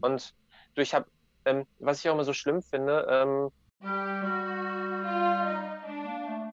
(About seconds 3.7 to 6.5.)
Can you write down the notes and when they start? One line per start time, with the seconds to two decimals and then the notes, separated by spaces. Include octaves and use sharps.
3.83 G3 G4
4.23 G3 F#4
5.04 F4
5.44 D#4
5.85 G#3 D4
6.05 A#3
6.26 A3